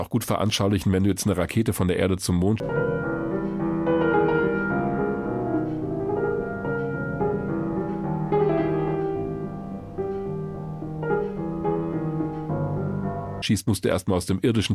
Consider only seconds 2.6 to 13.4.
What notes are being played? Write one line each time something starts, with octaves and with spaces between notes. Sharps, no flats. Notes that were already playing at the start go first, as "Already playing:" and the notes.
Already playing: E1 C#3 G4 B4 C#5
A#4
E1 B4
E2
G3
E2
E2 B4
A#4
D#3 G#4
A#4
G3
C#2
C#2 G#4
B2 D#4
E4
D#3 D#4
G#1 G4
E4
G4
G#1 G#4
A#4
G#4
G2
C#3 A#4
E1
G3 G#4
E2
G3
D#2
D#2 G#4
G4
E4
D#3 G4
E3 G4
G#1
G3
G2
G3 G4
D#2
D#2
D#3
A#4
G3 G#4
E2
E2 G#4
D#3
D#3
G1
G3
G2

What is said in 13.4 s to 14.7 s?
schießt, musst du erstmal aus dem irdischen